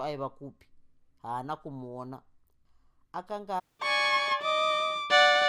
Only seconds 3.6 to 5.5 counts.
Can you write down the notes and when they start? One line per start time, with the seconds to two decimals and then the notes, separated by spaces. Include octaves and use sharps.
3.82 D5 G#5 C#6
4.42 D#5 D6
5.10 D5 F#5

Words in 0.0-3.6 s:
aiva kupi. Haana kumuona. Akanga